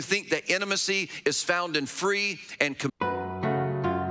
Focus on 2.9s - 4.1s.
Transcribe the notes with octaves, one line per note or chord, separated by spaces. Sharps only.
F#2 B4
C#3 F#3 A3 F#4
F#2 F4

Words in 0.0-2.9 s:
think that intimacy is found in free and